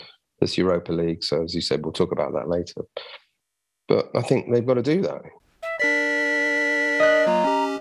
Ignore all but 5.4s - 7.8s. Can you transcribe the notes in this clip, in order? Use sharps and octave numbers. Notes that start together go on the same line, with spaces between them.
E5
D4 A#4 D5 B6
D#5 F#6
F#3 A#3 F4 A#5
C#4 G4